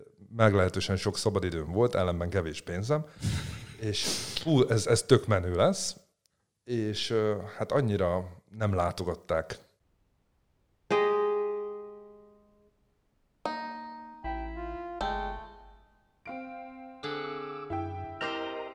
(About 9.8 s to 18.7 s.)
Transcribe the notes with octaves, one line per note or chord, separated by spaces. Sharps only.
G#3 G4 D#5
A#3 D#4
A1 E4 G5
F4
G1 G#3 A3 G5
C4 F5 D7
D3 G#4 F#5 D6 E6
F#2 E4 E5 G5
C4 G4 A#4 C5 D#5 A#5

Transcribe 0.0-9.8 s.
meglehetősen sok szabadidőm volt, ellenben kevés pénzem, és ú, ez, ez tök menő lesz, és ö, hát annyira nem látogatták